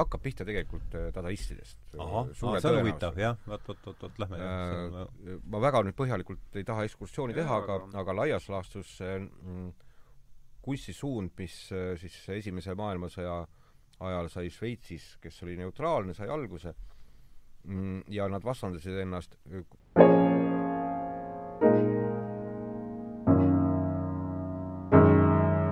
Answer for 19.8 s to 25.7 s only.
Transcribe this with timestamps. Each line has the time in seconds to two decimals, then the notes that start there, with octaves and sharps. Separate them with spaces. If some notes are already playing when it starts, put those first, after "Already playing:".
19.96 F3 A#3 C#4 G#4 C#5
21.61 A#2 G#3 D#4 A#4
23.27 F#2 D#3 A#3 C#4 F4
24.92 F#2 D#3 G#3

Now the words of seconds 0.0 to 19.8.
hakkab pihta tegelikult äh, dadaistidest. ahah, see on huvitav, jah, vot, vot, vot, vot, lähme äh, ma väga nüüd põhjalikult ei taha ekskursiooni teha, aga, aga laias laastus see mm, kunstisuund, mis siis Esimese maailmasõja ajal sai Šveitsis, kes oli neutraalne, sai alguse. Mm, ja nad vastandasid ennast,